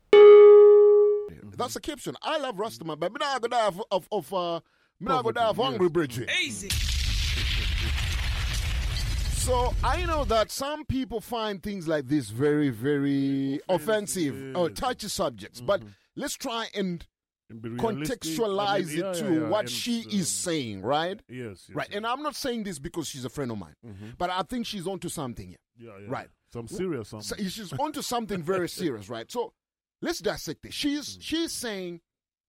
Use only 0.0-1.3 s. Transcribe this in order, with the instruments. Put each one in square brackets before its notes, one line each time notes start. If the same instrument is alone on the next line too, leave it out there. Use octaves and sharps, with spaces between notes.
[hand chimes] G#4